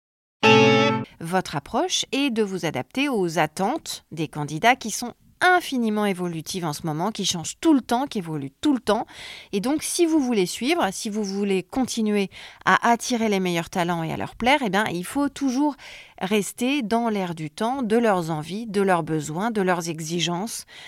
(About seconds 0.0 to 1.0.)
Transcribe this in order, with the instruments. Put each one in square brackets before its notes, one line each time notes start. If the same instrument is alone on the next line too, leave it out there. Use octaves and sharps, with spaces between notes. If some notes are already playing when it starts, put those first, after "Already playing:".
[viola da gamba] A2 C3 [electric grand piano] A3 A4 E7 [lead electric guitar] C#4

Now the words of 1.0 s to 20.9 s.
votre approche et de vous adapter aux attentes des candidats qui sont infiniment évolutive en ce moment, qui change tout le temps, qui évolue tout le temps. Et donc, si vous voulez suivre, si vous voulez continuer à attirer les meilleurs talents et à leur plaire, eh bien, il faut toujours rester dans l'air du temps, de leurs envies, de leurs besoins, de leurs exigences,